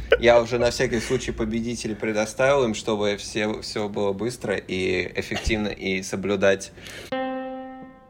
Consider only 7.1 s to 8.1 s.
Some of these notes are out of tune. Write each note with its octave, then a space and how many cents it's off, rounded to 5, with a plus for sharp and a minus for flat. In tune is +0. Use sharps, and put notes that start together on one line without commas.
C4 -5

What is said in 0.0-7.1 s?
Я уже на всякий случай победителей предоставил им, чтобы все, все было быстро и эффективно, и соблюдать